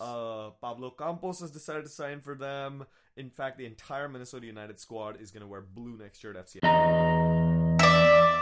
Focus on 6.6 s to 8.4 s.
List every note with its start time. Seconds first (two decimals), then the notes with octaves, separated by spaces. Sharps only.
6.63 E2 D#5 A#5
7.79 D5 E5